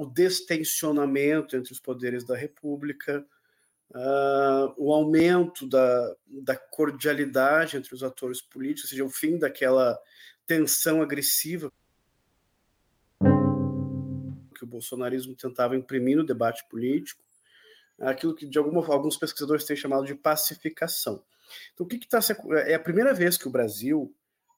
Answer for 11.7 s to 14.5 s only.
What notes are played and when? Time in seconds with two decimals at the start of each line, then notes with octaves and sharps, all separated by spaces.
13.21 G2 C#3 C4